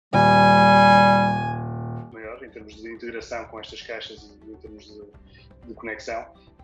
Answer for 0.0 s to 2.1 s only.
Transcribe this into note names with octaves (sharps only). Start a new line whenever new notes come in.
D#1 G3 G#5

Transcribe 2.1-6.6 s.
maior em termos de integração com estas caixas e em termos de, de conexão.